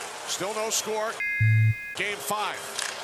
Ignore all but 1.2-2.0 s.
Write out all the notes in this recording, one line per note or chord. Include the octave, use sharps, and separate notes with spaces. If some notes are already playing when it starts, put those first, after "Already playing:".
Already playing: G#6 C7 D#7
A2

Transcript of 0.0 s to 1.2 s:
Still no score.